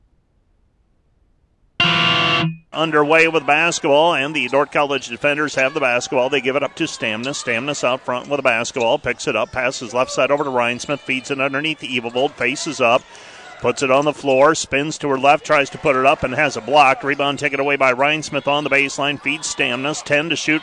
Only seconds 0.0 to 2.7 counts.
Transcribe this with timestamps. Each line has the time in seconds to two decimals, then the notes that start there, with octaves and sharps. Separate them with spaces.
1.80 E3 F4